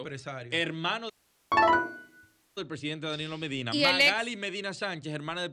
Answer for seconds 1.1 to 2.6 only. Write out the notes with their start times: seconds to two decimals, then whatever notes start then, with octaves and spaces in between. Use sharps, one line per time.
1.52 C#6
1.57 A5
1.62 E5
1.68 B5
1.73 F#6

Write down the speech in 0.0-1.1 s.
Empresario. hermano